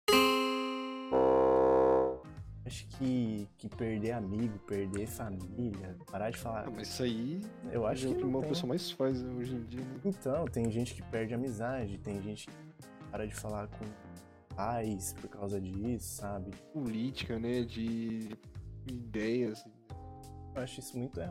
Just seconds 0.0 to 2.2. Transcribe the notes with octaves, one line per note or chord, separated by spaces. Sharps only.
C4 G#4
C2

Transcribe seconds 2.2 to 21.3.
acho que, que perder amigo, perder família, parar de falar. Ah, mas isso aí Eu acho é o que que uma tem. pessoa mais faz hoje em dia. né? Então, tem gente que perde amizade, tem gente que para de falar com pais por causa disso, sabe? Política, né? De ideias. Eu acho isso muito errado.